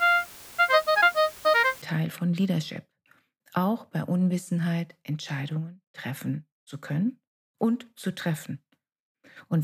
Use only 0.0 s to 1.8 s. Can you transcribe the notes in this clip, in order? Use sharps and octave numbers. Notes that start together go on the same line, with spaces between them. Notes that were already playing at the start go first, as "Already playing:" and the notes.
F5
F5
C5
D#5
D#5
G#5
F5
D#5
D#5
A#4
C5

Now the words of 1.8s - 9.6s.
Teil von Leadership. Auch bei Unwissenheit Entscheidungen treffen zu können und zu treffen. Und